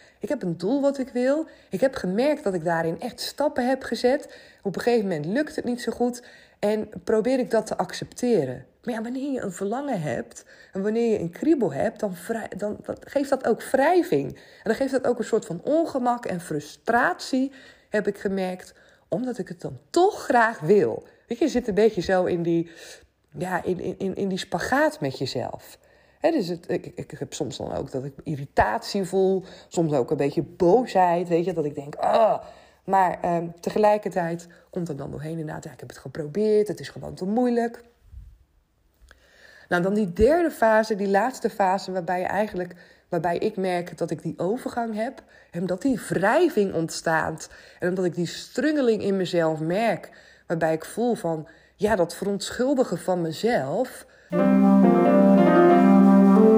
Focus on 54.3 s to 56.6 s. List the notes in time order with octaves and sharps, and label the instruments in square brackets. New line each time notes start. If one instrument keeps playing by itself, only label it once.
[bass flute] F3 [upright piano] D4
[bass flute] G3 [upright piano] C4
[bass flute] G3
[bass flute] F3 [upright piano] A#3
[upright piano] C4
[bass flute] G3 [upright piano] D4
[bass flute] F3 [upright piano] F4
[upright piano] D#4
F4
[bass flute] G3 [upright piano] C4
[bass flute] G3
G3
A3